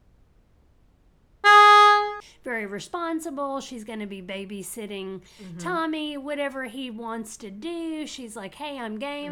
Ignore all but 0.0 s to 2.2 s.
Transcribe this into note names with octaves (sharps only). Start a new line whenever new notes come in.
G#4